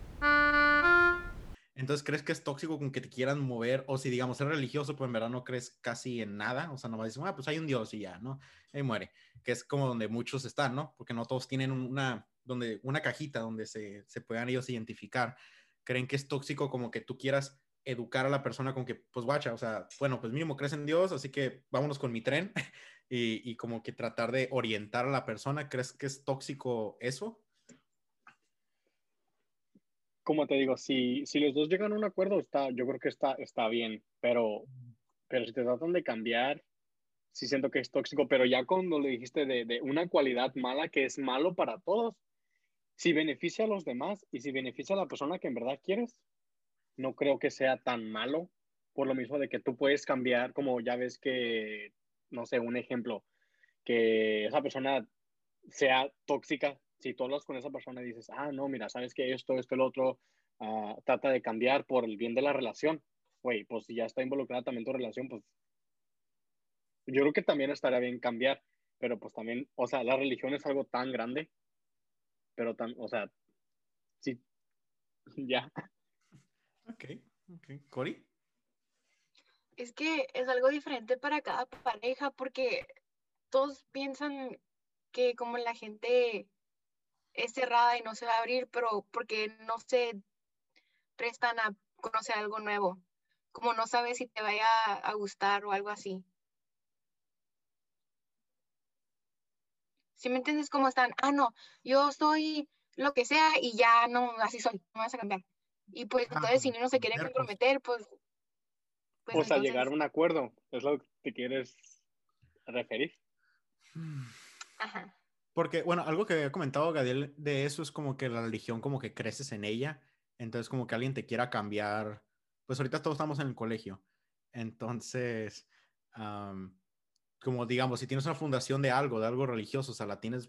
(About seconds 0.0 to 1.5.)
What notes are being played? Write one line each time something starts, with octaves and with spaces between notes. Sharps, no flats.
D4
D4
F4